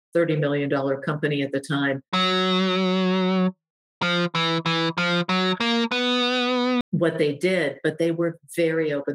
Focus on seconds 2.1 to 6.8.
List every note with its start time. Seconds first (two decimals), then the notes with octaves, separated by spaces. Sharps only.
2.13 F#3
4.02 F3
4.35 E3
4.66 E3
4.98 F3
5.29 F#3
5.60 A#3
5.92 B3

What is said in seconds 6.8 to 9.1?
What they did but they were very open.